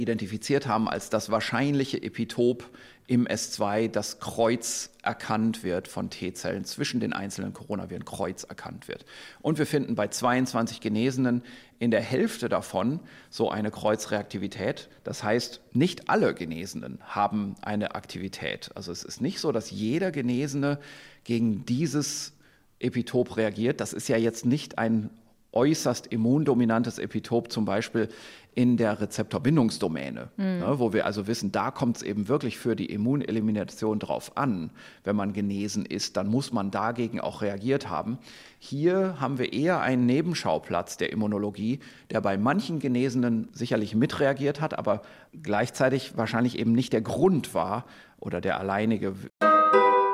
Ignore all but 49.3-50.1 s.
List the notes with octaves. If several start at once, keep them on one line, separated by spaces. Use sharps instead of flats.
D#4 C5
G4 B4